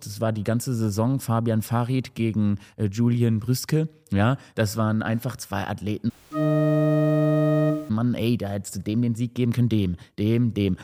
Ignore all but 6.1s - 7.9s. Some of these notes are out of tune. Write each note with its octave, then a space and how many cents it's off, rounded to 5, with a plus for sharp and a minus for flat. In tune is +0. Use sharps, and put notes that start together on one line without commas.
D3 +45 D#5 +0